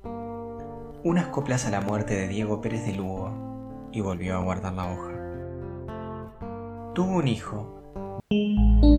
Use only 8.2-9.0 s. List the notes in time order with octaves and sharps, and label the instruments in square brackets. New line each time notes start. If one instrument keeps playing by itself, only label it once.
[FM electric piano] G#3
A1
D4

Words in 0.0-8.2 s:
Unas coplas a la muerte de Diego Pérez de Lugo y volvió a guardar la hoja. Tuvo un hijo,